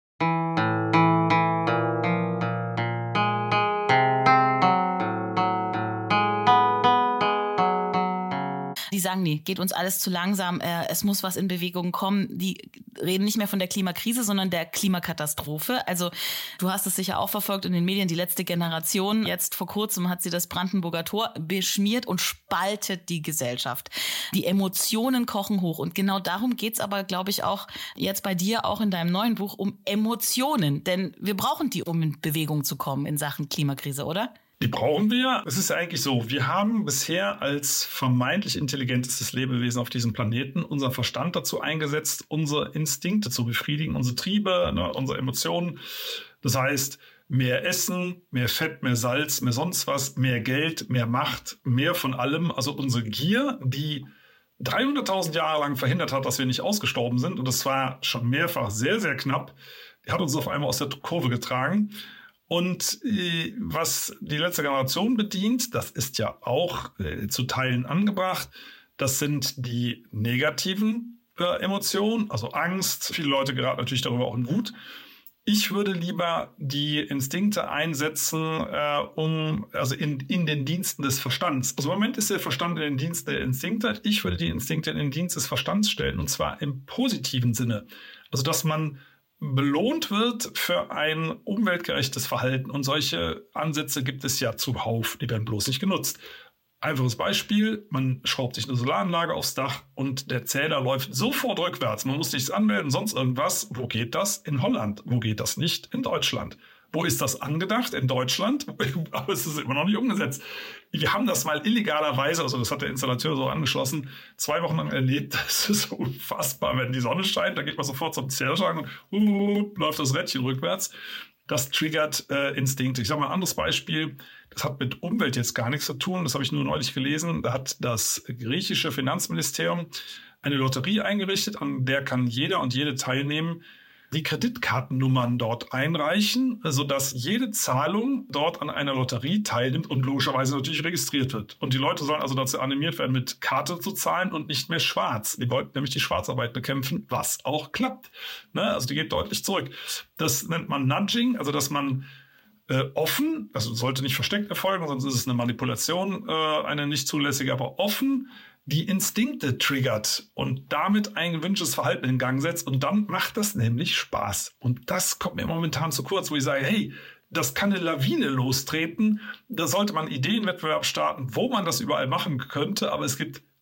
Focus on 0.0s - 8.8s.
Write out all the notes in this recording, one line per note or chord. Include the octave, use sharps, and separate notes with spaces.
E3
A2
E3
E3
A#2
F3
A#2
A#2
G#3
G#3
C3
C4
F#3
A2
F#3
A2
G#3
B3
B3
G#3
F#3
F#3
C#3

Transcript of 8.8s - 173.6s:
die sagen, nee, geht uns alles zu langsam, äh, es muss was in Bewegung kommen. Die reden nicht mehr von der Klimakrise, sondern der Klimakatastrophe. Also du hast es sicher auch verfolgt in den Medien, die letzte Generation. Jetzt vor kurzem hat sie das Brandenburger Tor beschmiert und spaltet die Gesellschaft. Die Emotionen kochen hoch und genau darum geht's aber, glaube ich, auch jetzt bei dir, auch in deinem neuen Buch, um Emotionen. Denn wir brauchen die, um in Bewegung zu kommen in Sachen Klimakrise, oder? Die brauchen wir. Es ist ja eigentlich so, wir haben bisher als vermeintlich intelligentestes Lebewesen auf diesem Planeten unseren Verstand dazu eingesetzt, unsere Instinkte zu befriedigen, unsere Triebe, ne, unsere Emotionen. Das heißt, mehr Essen, mehr Fett, mehr Salz, mehr sonst was, mehr Geld, mehr Macht, mehr von allem. Also unsere Gier, die 300.000 Jahre lang verhindert hat, dass wir nicht ausgestorben sind. Und das war schon mehrfach sehr, sehr knapp. Die hat uns auf einmal aus der Kurve getragen. Und äh, was die letzte Generation bedient, das ist ja auch äh, zu Teilen angebracht. Das sind die negativen äh, Emotionen, also Angst. Viele Leute geraten natürlich darüber auch in Wut. Ich würde lieber die Instinkte einsetzen, äh, um also in, in den Diensten des Verstands. Also im Moment ist der Verstand in den Diensten der Instinkte. Ich würde die Instinkte in den Dienst des Verstands stellen und zwar im positiven Sinne. Also dass man belohnt wird für ein umweltgerechtes Verhalten. Und solche Ansätze gibt es ja zuhauf, die werden bloß nicht genutzt. Einfaches Beispiel, man schraubt sich eine Solaranlage aufs Dach und der Zähler läuft sofort rückwärts. Man muss nichts anmelden, sonst irgendwas. Wo geht das? In Holland. Wo geht das nicht? In Deutschland. Wo ist das angedacht? In Deutschland. Aber es ist immer noch nicht umgesetzt. Wir haben das mal illegalerweise, also das hat der Installateur so angeschlossen, zwei Wochen lang erlebt. Das ist unfassbar. Wenn die Sonne scheint, dann geht man sofort zum Zählschrank und uh, läuft das Rädchen rückwärts. Das triggert äh, Instinkte. Ich sage mal ein anderes Beispiel. Das hat mit Umwelt jetzt gar nichts zu tun. Das habe ich nur neulich gelesen. Da hat das griechische Finanzministerium eine Lotterie eingerichtet, an der kann jeder und jede teilnehmen, die Kreditkartennummern dort einreichen, sodass jede Zahlung dort an einer Lotterie teilnimmt und logischerweise natürlich registriert wird. Und die Leute sollen also dazu animiert werden, mit Karte zu zahlen und nicht mehr schwarz. Die wollten nämlich die Schwarzarbeit bekämpfen, was auch klappt. Ne? Also die geht deutlich zurück. Das nennt man Nudging, also dass man äh, offen, also sollte nicht versteckt erfolgen, sonst ist es eine Manipulation, äh, eine nicht zulässige, aber offen die Instinkte triggert und damit ein gewünschtes Verhalten in Gang setzt und dann macht das nämlich Spaß. Und das kommt mir momentan zu kurz, wo ich sage, hey, das kann eine Lawine lostreten. Da sollte man Ideenwettbewerb starten, wo man das überall machen könnte, aber es gibt